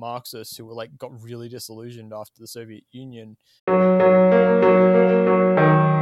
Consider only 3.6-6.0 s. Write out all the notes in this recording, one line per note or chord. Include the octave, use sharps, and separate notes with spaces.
F#3
F#3
A#3
F#3
A#3
F#3
D#3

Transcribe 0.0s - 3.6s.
marxists who were like got really disillusioned after the soviet union.